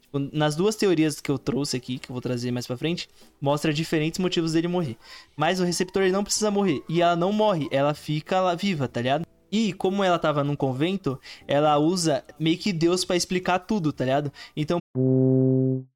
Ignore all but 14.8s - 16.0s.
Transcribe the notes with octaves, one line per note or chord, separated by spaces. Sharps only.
C3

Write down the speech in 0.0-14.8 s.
Nas duas teorias que eu trouxe aqui, que eu vou trazer mais pra frente, mostra diferentes motivos dele morrer. Mas o receptor ele não precisa morrer. E ela não morre, ela fica lá viva, tá ligado? E como ela tava num convento, ela usa meio que Deus pra explicar tudo, tá ligado? Então